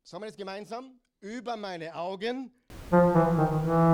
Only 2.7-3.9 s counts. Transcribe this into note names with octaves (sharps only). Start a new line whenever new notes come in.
F3
E3
D#3
E3